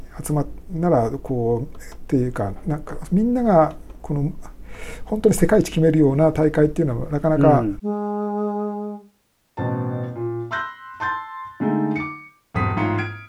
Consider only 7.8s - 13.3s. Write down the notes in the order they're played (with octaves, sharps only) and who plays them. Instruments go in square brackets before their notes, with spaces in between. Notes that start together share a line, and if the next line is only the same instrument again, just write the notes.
[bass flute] G#3
[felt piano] A1 B2 C4 A5
A#2
B5 C6 E6 F#6 G6 A#6
A5 C6 G6 A6
D3 G#3 A3 D#4
D6 C#7
[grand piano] E1 G2 C4 D#6 B6
A1 G#2 F4 C#7
F6 G#6 D7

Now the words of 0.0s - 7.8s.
集まっならこうっていうかなんかみんながこの本当に世界一決めるような大会っていうのはなかなかうん。